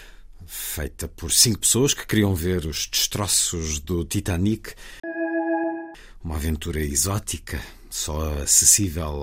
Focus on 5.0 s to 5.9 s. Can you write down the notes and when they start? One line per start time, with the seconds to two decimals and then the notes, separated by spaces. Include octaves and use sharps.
5.03 E4 G#5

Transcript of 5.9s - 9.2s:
uma aventura exótica, só acessível